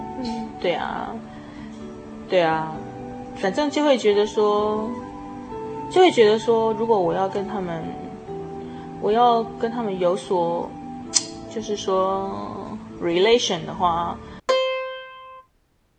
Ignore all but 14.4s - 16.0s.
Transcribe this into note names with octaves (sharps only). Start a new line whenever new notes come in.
C5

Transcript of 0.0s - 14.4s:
嗯，对啊，对啊，反正就会觉得说，就会觉得说，如果我要跟他们，我要跟他们有所，就是说，relation 的话。